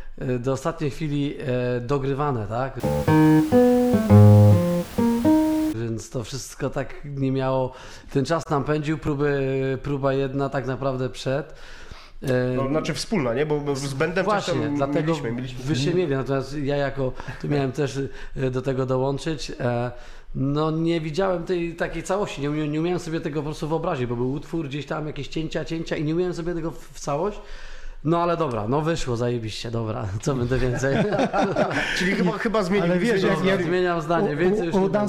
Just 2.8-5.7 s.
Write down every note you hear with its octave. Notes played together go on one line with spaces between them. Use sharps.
D2
D#3
B3
A3
G#2
F3
A#3
D#4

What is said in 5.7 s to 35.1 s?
Więc to wszystko tak nie miało. Ten czas nam pędził, próby, próba jedna tak naprawdę przed. No, znaczy wspólna, nie? Bo, z bandem Właśnie, tam dlatego mieliśmy, mieliśmy. wy się mieli, natomiast ja jako, tu miałem też do tego dołączyć, no nie widziałem tej takiej całości, nie, umie- nie umiałem sobie tego po prostu wyobrazić, bo był utwór, gdzieś tam jakieś cięcia, cięcia i nie umiałem sobie tego w, w całość. No ale dobra, no wyszło zajebiście, dobra, co będę więcej. Czyli chyba, chyba zmienił. Ale wiesz, jak- jak- Zmieniam zdanie, więcej U, u, u Dan.